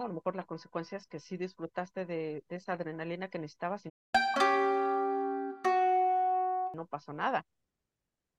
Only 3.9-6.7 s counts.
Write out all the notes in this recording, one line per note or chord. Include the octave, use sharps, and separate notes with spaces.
G5
C#4 G4
F#4